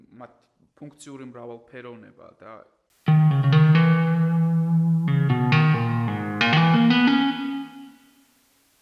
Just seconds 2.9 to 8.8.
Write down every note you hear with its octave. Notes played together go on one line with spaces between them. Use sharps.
D#3
C#3
C#3
D#3
E3
C#3
B2
D#3
A#2
G#2
A#2
D#3
E3
A#3
B3
C#4